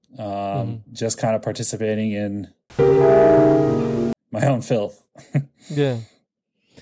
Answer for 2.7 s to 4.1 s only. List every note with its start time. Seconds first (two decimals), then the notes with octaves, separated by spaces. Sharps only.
2.78 C#3 G4 A#4
3.01 E4 G#4
3.08 G3
3.22 D#4 G4
3.37 C#3
3.66 A#2
3.96 A#2